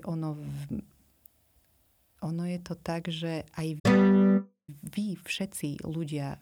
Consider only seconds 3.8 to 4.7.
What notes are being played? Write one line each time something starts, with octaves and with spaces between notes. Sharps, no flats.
G3 B3